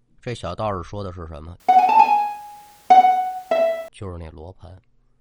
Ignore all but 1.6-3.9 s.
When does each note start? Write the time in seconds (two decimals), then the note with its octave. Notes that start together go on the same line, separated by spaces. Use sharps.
1.68 F#5
1.78 G#5
1.89 A5
1.99 G#5
2.90 F#5
3.51 E5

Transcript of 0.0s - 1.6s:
这小道士说的是什么？